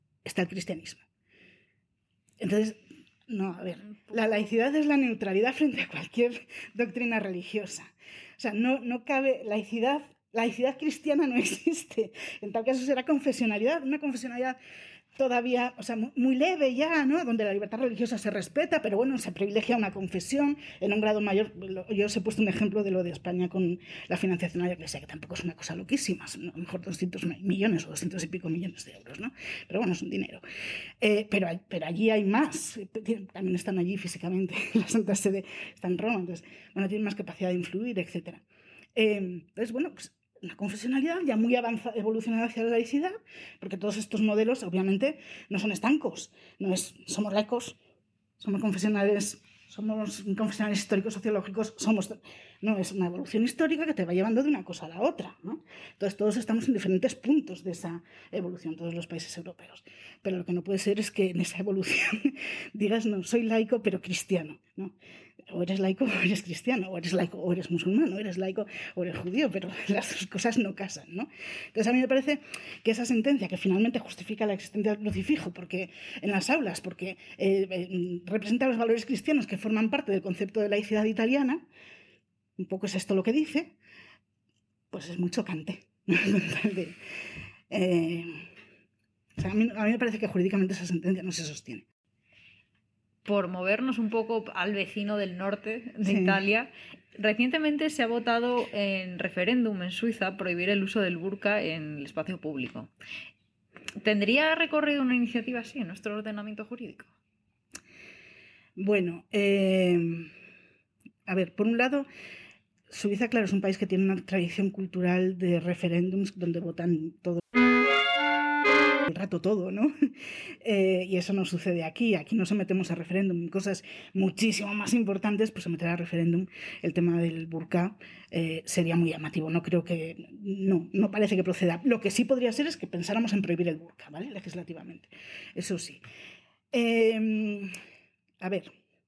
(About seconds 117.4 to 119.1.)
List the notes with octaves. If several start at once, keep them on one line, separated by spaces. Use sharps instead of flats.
B3 G#4
C#5 F5
D4
C#4 D4 G#4 C5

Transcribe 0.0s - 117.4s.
está el cristianismo. Entonces, no, a ver, la laicidad es la neutralidad frente a cualquier doctrina religiosa. O sea, no, no cabe laicidad laicidad cristiana no existe. En tal caso será confesionalidad, una confesionalidad todavía, o sea, muy leve ya, ¿no? Donde la libertad religiosa se respeta, pero bueno, se privilegia una confesión en un grado mayor. Yo os he puesto un ejemplo de lo de España con la financiación a la iglesia, que tampoco es una cosa loquísima, mejor 200 millones o 200 y pico millones de euros, ¿no? Pero bueno, es un dinero. Eh, pero, pero allí hay más, también están allí físicamente, la Santa Sede está en Roma, entonces, bueno, tienen más capacidad de influir, etc. Eh, entonces, bueno, pues una confesionalidad ya muy avanzada, evolucionada hacia la laicidad, porque todos estos modelos obviamente no son estancos, no es somos laicos, somos confesionales, somos confesionales históricos sociológicos, somos no es una evolución histórica que te va llevando de una cosa a la otra, ¿no? Entonces todos estamos en diferentes puntos de esa evolución, todos los países europeos. Pero lo que no puede ser es que en esa evolución digas no soy laico pero cristiano, ¿no? o eres laico o eres cristiano, o eres laico o eres musulmán, o eres laico o eres judío, pero las dos cosas no casan, ¿no? Entonces a mí me parece que esa sentencia que finalmente justifica la existencia del crucifijo porque en las aulas, porque eh, eh, representa los valores cristianos que forman parte del concepto de laicidad italiana, un poco es esto lo que dice, pues es muy chocante. Eh, a mí me parece que jurídicamente esa sentencia no se sostiene por movernos un poco al vecino del norte de Italia, recientemente se ha votado en referéndum en Suiza prohibir el uso del burka en el espacio público. ¿Tendría recorrido una iniciativa así en nuestro ordenamiento jurídico? Bueno, eh, a ver, por un lado, Suiza, claro, es un país que tiene una tradición cultural de referéndums donde votan todo